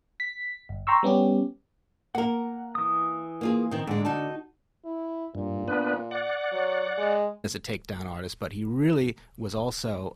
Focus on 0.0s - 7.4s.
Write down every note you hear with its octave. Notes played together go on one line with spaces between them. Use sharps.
B6
G1
G5 A#5 C6 C#6 E6
G3 B3 C#4 G4
A#3 A#4 F#5
E3 D#6
A#3 F4 G#4
D#3 C4
G#2 D3 G#3
D#4 F#4 A5
E4
G2 A#2
B3 D4 B4
D5 F#5
F#3
G#3